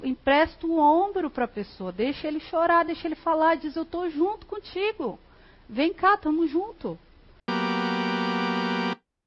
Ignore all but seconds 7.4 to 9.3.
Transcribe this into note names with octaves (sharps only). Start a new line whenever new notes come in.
F#3 A#3 B3 G4 D6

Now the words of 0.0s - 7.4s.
Empresta o ombro para a pessoa, deixa ele chorar, deixa ele falar, diz: Eu estou junto contigo. Vem cá, estamos junto.